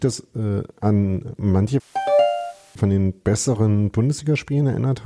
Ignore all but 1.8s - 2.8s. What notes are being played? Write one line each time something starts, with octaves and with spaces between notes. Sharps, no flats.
G5
D5
F5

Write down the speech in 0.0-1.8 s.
das äh, an manche